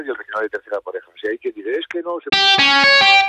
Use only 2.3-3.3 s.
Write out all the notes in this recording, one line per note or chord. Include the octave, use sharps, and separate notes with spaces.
G4
C#4
C#5
G4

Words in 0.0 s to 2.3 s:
y el regional de tercera de parejas. Si hay que decir, es que no, se